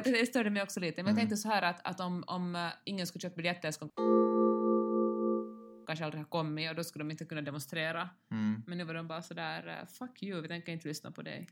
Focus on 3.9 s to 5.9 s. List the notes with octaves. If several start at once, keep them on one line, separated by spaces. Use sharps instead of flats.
A3 F4 G#4 A#4 C5 D6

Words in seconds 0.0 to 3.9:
det, det störde mig också lite. Men Mm. jag tänkte så här att, att om, om uh, ingen skulle köpa biljetter skulle de